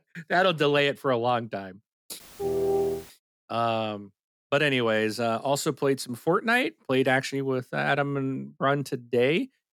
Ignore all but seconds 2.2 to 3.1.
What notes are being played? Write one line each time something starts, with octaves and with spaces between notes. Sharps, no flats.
E2 B2 G4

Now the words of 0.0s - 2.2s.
That'll delay it for a long time.